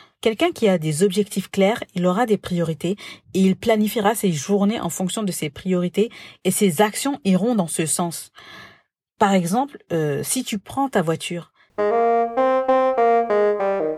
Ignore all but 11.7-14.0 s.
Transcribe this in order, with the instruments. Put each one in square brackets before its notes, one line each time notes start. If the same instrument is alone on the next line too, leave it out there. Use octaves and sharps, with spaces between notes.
[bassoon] G#3
A#3
C4
C4
A#3
G#3
G3
D#3